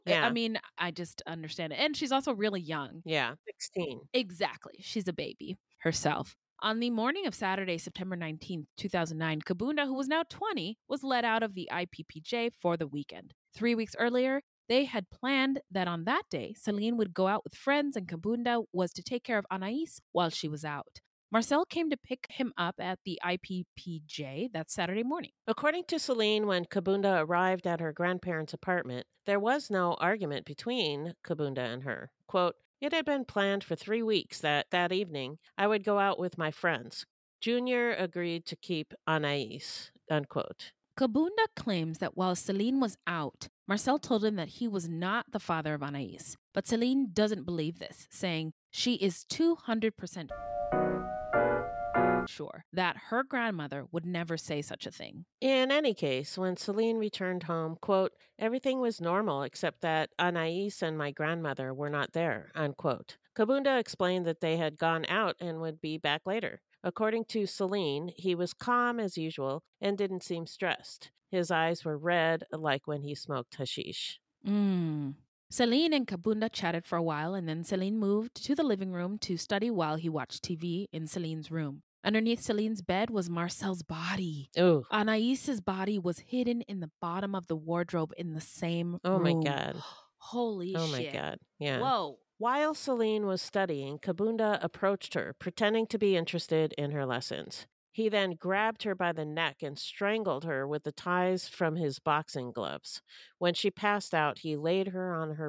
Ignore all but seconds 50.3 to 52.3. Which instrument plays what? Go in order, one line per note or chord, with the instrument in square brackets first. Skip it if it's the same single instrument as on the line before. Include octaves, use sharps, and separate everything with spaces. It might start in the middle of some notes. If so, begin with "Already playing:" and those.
Already playing: [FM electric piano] D5 F5
[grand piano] D#3 F#3 B3 D4 F#4 [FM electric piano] D#5 F#5
[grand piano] B2 A#3 D4 G#4 B4 [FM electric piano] D5 F5
[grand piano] B2 F#3 B3 F4 G#4 [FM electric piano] D5 F5